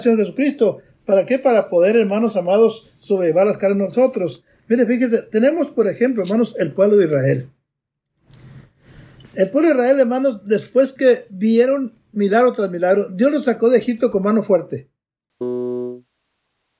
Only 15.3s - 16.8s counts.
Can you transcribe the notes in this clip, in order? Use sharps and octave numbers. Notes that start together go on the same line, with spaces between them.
B2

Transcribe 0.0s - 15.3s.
Señor Jesucristo. ¿Para qué? Para poder, hermanos amados, sobrellevar las cargas nosotros. Mire, fíjese, tenemos, por ejemplo, hermanos, el pueblo de Israel. El pueblo de Israel, hermanos, después que vieron milagro tras milagro, Dios los sacó de Egipto con mano fuerte.